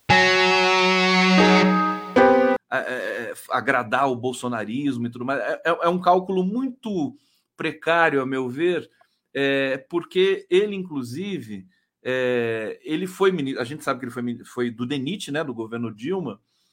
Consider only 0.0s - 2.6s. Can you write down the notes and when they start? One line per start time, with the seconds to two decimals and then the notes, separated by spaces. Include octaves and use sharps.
0.10 F#3 G#5
1.38 D#4 G#4
2.16 B3 C4 G4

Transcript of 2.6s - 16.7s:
é, é, agradar o bolsonarismo e tudo mais. É, é, um cálculo muito precário, a meu ver, é, porque ele, inclusive, é, ele foi ministro, a gente sabe que ele foi, foi do DENIT, né, do governo Dilma,